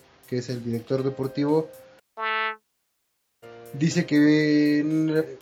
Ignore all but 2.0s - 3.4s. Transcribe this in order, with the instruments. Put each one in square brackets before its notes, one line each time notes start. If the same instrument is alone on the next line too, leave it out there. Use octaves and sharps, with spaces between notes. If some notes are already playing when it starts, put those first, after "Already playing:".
[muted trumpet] A3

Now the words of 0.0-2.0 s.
que es el director deportivo,